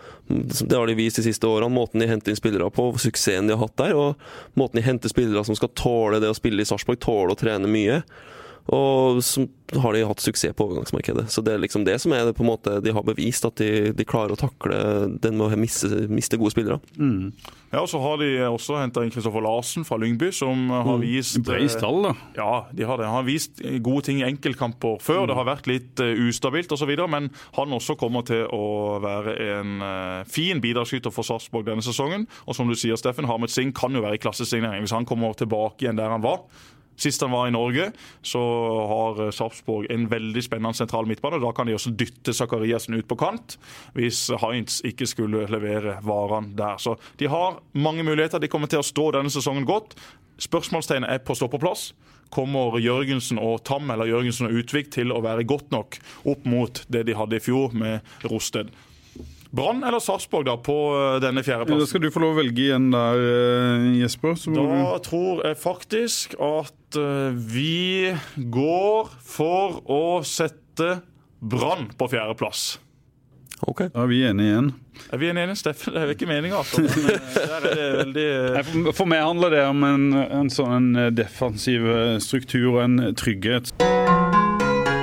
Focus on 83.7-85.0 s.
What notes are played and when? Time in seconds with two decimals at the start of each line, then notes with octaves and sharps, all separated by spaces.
83.80 F#3 B4
84.07 F3
84.33 G#3
84.60 C#3 B4
84.86 C#3 G#4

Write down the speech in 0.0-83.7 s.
Det har de vist de siste årene. Måten de henter inn spillere på, suksessen de har hatt der. Og måten de henter spillere som skal tåle det å spille i Sarpsborg, tåle å trene mye. Og så har de hatt suksess på overgangsmarkedet. Så det er liksom det som er det på en måte De har bevist at de, de klarer å takle den med å miste, miste gode spillere. Mm. Ja, og så har de også henta inn Kristoffer Larsen fra Lyngby, som har mm. vist mm. stall, da. Ja, de har det. Han har vist gode ting i enkeltkamper før. Mm. Det har vært litt uh, ustabilt osv., men han også kommer til å være en uh, fin bidragsskyter for Sarpsborg denne sesongen. Og som du sier, Steffen, Harmet Singh kan jo være i klassesignering hvis han kommer tilbake igjen der han var. Sist han var i Norge, så har eh, Sarpsborg en veldig spennende sentral midtbane. Da kan de også dytte Zakariassen ut på kant, hvis Heinz ikke skulle levere varene der. Så de har mange muligheter. De kommer til å stå denne sesongen godt. Spørsmålstegnet er på stoppeplass. Kommer Jørgensen og Tam eller Jørgensen og Utvik til å være godt nok opp mot det de hadde i fjor med Rosted? Brann eller Sarpsborg da på eh, denne fjerdeplassen? Da skal du få lov å velge igjen der, eh, Jesper. da tror jeg faktisk at eh, vi går for å sette Brann på fjerdeplass. Ok. Da er vi enige igjen. Er vi enige, igjen, Steffen? Det er jo ikke meninga, altså. Veldig For, meg handler det om en, en sånn defensiv eh, struktur og en trygghet